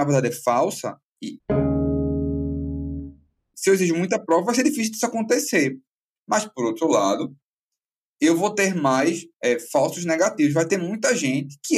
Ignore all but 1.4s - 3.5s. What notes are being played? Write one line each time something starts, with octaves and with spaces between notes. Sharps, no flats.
D#2 C#3 G#3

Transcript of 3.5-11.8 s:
se eu exijo muita prova, vai ser difícil disso acontecer. Mas, por outro lado, eu vou ter mais é, falsos negativos. Vai ter muita gente que